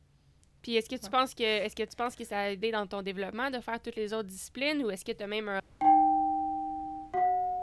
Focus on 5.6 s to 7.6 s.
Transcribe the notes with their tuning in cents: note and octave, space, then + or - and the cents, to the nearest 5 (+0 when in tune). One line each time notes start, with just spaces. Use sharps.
D#4 -10 G5 +0
F#4 +30 F#5 -35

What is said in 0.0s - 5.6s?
Puis est-ce que tu penses que est-ce que tu penses que ça a aidé dans ton développement de faire toutes les autres disciplines ou est-ce que tu as même un